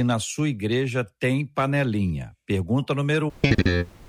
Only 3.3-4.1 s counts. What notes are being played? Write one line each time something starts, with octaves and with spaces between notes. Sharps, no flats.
C#3
G#2
E2
F2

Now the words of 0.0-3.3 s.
na sua igreja tem panelinha. Pergunta número